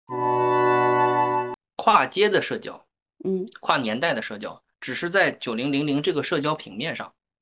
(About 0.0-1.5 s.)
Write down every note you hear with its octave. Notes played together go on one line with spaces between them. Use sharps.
B2 D4 F#4 A5 B5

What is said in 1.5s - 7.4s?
跨阶的社交、嗯。跨年代的社交，只是在九零零零这个社交平面上，